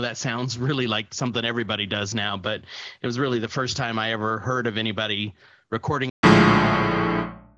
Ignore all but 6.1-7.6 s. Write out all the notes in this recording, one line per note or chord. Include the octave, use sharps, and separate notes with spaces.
A#1 A2 D3 F3 G#3